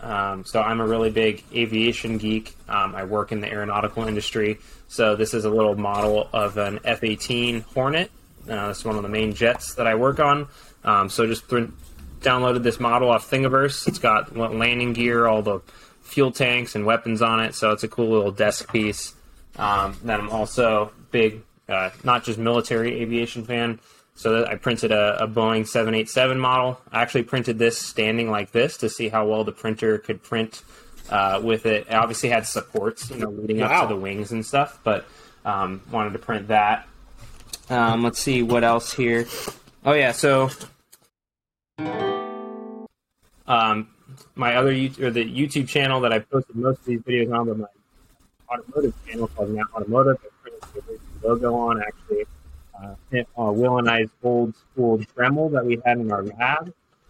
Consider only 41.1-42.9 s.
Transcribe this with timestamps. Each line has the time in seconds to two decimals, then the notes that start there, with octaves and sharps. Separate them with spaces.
41.78 D#3
41.85 B3
41.92 A3
41.99 G4
42.06 B3